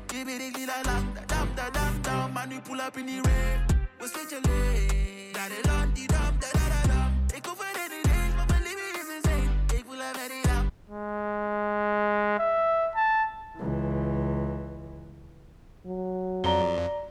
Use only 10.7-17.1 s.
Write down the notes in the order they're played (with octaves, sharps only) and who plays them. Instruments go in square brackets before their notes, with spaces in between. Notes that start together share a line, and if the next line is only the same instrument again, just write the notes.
[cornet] G#3
E5
A5
[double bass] C#2 E3
[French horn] F#3
[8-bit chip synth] F2 [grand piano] D5 A#5 G7